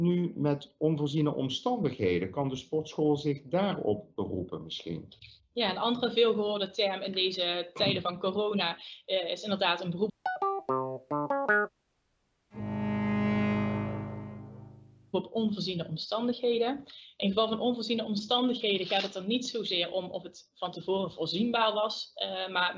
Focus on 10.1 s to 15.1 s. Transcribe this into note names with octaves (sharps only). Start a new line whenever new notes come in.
F#5
G4
C3
D3
C#4
G#3
G#1 C3 G#3